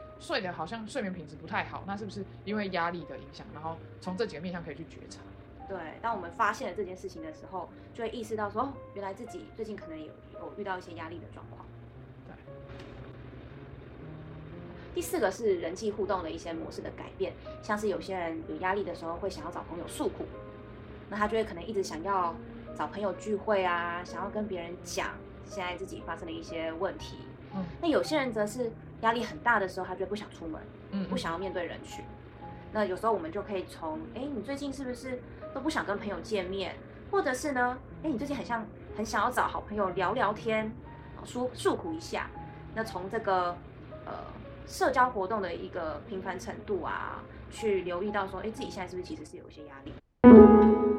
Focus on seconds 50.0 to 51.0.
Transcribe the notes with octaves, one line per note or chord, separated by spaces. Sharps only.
B3
A3
G#4